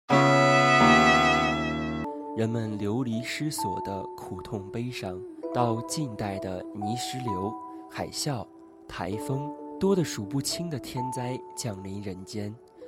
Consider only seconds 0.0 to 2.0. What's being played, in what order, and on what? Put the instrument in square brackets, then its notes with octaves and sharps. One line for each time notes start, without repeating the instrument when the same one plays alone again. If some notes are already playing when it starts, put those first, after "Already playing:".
[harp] C#3 C#4 F4 [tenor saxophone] B3 [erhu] E5
[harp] D#2